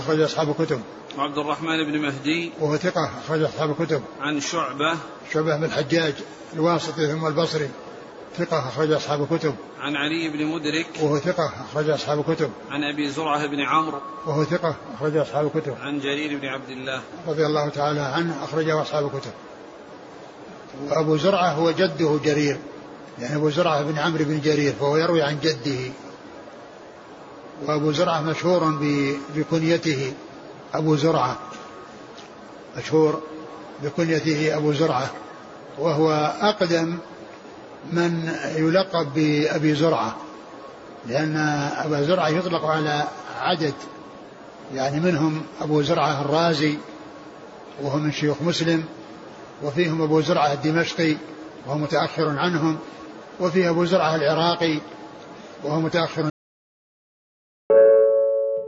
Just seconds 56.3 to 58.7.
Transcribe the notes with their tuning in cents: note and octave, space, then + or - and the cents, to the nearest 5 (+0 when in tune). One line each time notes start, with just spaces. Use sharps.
A4 +0 C#5 +5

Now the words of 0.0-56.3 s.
أخرج أصحاب الكتب. وعبد الرحمن بن مهدي. وهو ثقة أخرج أصحاب الكتب. عن شعبة. شعبة بن الحجاج الواسطي ثم البصري. ثقة أخرج أصحاب الكتب. عن علي بن مدرك. وهو ثقة أخرج أصحاب الكتب. عن أبي زرعة بن عمرو. وهو ثقة أخرج أصحاب الكتب. عن جرير بن عبد الله. رضي الله تعالى عنه أخرجه أصحاب الكتب. وأبو زرعة هو جده جرير. يعني أبو زرعة بن عمرو بن جرير فهو يروي عن جده. وأبو زرعة مشهور بكنيته. أبو زرعة. مشهور بكنيته أبو زرعة. وهو أقدم من يلقب بأبي زرعة. لأن أبا زرعة يطلق على عدد. يعني منهم أبو زرعة الرازي وهو من شيوخ مسلم وفيهم أبو زرعة الدمشقي وهو متأخر عنهم وفي أبو زرعة العراقي وهو متأخر